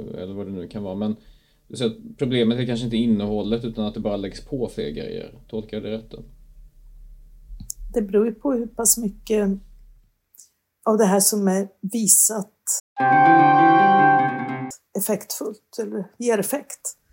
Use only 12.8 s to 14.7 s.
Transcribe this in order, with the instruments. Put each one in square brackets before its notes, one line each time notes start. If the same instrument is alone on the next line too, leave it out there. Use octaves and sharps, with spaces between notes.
[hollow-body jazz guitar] C3 [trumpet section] F#4 C5 G5
[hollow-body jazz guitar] D3
E3
D3
E3
G3
D3
C3
B2
B2
C3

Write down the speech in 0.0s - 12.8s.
eller vad det nu kan vara. Men du säger att problemet är kanske inte innehållet utan att det bara läggs på fler grejer. Tolkar jag det rätt? Då? Det beror ju på hur pass mycket av det här som är visat